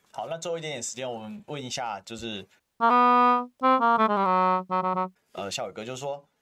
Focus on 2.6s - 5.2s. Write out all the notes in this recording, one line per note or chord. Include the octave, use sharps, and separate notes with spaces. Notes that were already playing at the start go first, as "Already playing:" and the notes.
A#3
B3
C4
A#3
A3
G#3
G3
F#3
F#3
F#3
F#3